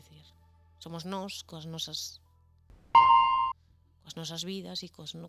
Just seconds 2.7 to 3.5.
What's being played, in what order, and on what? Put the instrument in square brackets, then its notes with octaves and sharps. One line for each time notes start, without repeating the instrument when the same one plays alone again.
[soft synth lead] A#5 [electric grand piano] C6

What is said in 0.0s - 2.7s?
dicir, somos nós coas nosas